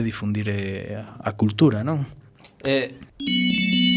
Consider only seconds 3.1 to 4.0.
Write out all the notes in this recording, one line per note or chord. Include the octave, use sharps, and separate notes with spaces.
C#4
F#3 B3
A3
F#3
B3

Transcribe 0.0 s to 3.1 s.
difundir eh, a cultura, non? Eh,